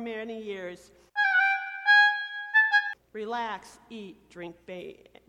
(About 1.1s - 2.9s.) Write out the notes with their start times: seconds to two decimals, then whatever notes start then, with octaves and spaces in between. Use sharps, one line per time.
1.16 G#5
1.24 G5
1.32 F#5
1.40 G5
1.86 G#5
2.54 A5
2.72 G#5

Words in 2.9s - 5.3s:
Relax, eat, drink, ba-